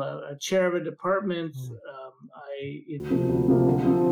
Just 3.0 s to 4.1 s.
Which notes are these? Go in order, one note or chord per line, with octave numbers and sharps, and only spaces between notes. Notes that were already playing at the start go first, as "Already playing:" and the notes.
Already playing: D2
C3 F3 A#3
D2
C3 F3 A#3
D3
F3 C4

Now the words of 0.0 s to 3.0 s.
a, a chair of a department. Mm. Um, I you